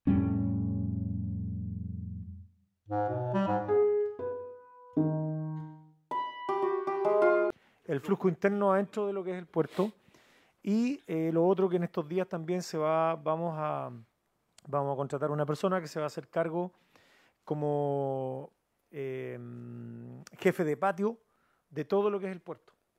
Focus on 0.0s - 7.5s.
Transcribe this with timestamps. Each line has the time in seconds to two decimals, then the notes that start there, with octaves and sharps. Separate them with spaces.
0.07 F2 A2 G3 C#4
2.89 G#2
3.09 B2
3.34 G3
3.48 G#2
3.68 G#4
4.19 B4
4.97 D#3
6.11 B5
6.49 G4
6.62 F#4
6.87 G4
7.05 G#3
7.22 F4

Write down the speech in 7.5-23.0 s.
el flujo interno adentro de lo que es el puerto. Y eh, lo otro que en estos días también se va, vamos a, vamos a contratar una persona que se va a hacer cargo como eh, jefe de patio de todo lo que es el puerto,